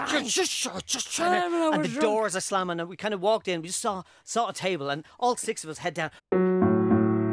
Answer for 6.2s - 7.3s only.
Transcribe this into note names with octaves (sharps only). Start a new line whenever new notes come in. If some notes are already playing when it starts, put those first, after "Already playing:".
F#3
A2
A2